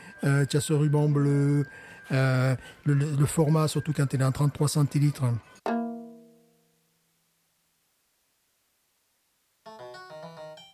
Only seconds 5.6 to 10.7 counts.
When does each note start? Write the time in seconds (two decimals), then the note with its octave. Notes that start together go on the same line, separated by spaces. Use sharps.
5.66 E3 A#3
9.66 A3
9.79 B2
9.94 F#4
10.10 D#3
10.23 E3
10.37 D#3
10.57 G5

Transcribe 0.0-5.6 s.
euh, tu as ce ruban bleu, euh, le, le, format, surtout quand elle est en 33 centilitres,